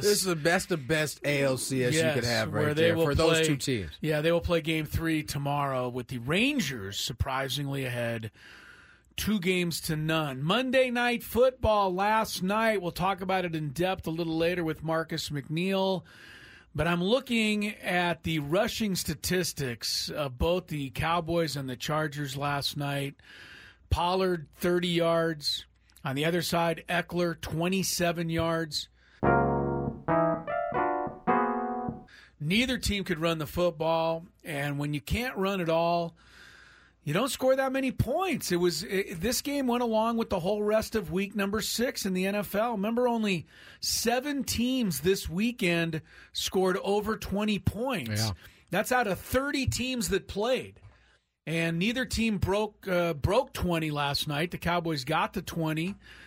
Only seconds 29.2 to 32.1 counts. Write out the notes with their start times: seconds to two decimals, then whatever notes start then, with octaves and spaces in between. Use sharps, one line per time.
29.23 C#2 F#3 A#3 F4 A#4
30.08 E3 D#4 E4
30.47 D5 E5 F5
30.74 D4 F4 F#4 B4
31.27 A#3 B3 F#4 G#4 B4 C5